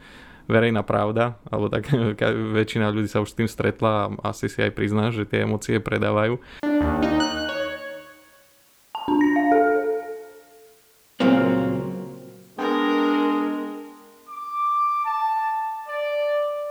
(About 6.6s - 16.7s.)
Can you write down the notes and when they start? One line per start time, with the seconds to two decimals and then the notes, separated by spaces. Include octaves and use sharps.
6.63 D4
6.81 D#2
7.02 D#4
7.20 F#6
7.49 C#5
8.95 A5
9.08 D4
9.21 A#6
9.36 F5
9.52 A4
11.20 C#2 A#2 F#3 A#3 C4
12.58 G#3 B3 D4 A#4 G5
14.29 D6
15.04 A5
15.87 D5